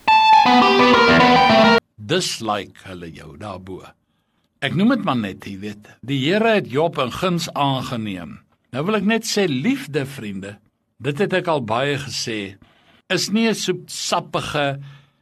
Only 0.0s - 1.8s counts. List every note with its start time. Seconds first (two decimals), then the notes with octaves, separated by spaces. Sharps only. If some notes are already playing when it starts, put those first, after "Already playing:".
0.08 A5
0.33 G#5
0.46 B3
0.62 G4
0.79 B3
0.94 A#4
1.08 E2
1.20 B3
1.36 G5
1.49 A3
1.64 A#4